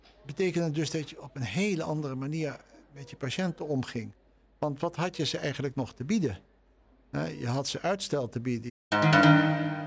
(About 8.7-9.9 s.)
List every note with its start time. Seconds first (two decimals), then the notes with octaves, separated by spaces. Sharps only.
8.92 G#2
9.02 D#3
9.13 G2
9.23 D#3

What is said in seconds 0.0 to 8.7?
betekende dus dat je op een hele andere manier met je patiënten omging. Want wat had je ze eigenlijk nog te bieden? Je had ze uitstel te bieden.